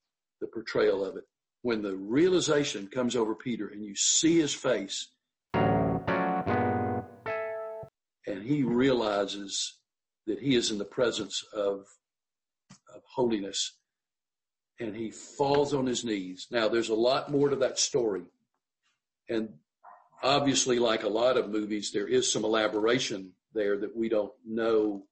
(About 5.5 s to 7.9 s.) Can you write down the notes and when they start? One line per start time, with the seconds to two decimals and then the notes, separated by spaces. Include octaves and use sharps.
5.54 A1 D2 A2 F#3 F5 A#5
6.07 F3 F#3 A3 C#4 F#4 D5
6.46 G2 A#2 G#3 B3
7.26 A4 E5 G#5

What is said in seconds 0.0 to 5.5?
the portrayal of it. When the realization comes over Peter and you see his face